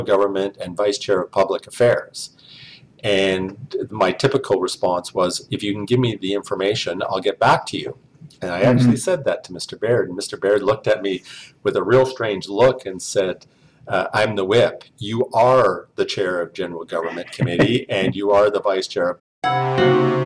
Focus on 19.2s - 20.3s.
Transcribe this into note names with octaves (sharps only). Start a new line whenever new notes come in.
C3 F#5 B5 E6 G#6
C#3 A#3 C#4 D#4 F#4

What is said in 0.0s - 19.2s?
government and vice chair of public affairs. And my typical response was, If you can give me the information, I'll get back to you. And I actually mm-hmm. said that to Mr. Baird, and Mr. Baird looked at me with a real strange look and said, uh, I'm the whip. You are the chair of General Government Committee and you are the vice chair of